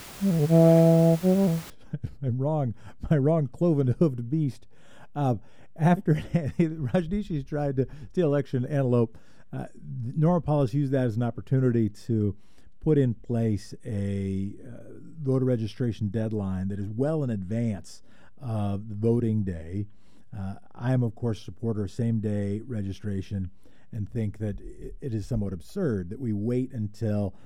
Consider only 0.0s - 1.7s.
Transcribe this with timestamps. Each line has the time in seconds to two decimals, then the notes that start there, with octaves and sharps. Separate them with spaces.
0.21 G3
0.31 E3
0.39 D3
0.48 E3
1.22 F#3
1.35 G3
1.47 E3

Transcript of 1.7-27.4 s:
I'm wrong. My wrong cloven hoofed beast. Uh, after Rajneeshis tried to steal election antelope, uh, Paulus used that as an opportunity to put in place a uh, voter registration deadline that is well in advance of the voting day. Uh, I am, of course, a supporter of same day registration and think that it is somewhat absurd that we wait until